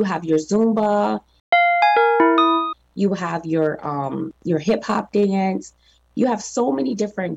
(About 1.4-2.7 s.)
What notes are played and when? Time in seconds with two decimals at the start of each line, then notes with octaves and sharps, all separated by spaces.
1.52 F5
1.82 G#5
1.96 A#4
2.20 E4
2.38 D#6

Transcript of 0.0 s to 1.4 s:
have your Zumba,